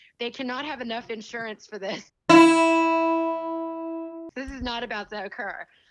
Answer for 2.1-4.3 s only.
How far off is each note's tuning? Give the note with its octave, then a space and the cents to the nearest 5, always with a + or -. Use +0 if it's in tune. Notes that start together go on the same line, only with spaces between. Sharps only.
E4 -5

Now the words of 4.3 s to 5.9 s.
This is not about to occur.